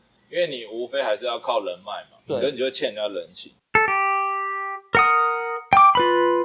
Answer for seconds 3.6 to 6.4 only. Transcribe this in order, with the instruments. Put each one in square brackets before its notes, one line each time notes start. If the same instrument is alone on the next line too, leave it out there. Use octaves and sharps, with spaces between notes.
[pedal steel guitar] A4
G4
A#4 F#5 D#6
G5 D6
F4 B4 B5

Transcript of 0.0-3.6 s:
因为你无非还是要靠人脉嘛，对可是你就会欠人家人情。